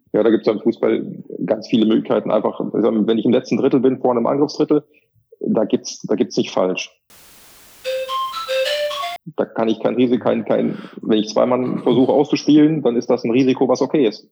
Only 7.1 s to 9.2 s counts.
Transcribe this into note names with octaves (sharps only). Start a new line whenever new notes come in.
C5
C6
E6
C5
D5
C#6
F5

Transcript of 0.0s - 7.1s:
Ja, da gibt es im Fußball ganz viele Möglichkeiten. Einfach, wenn ich im letzten Drittel bin, vor einem Angriffsdrittel, da gibt's, da gibt's nicht falsch.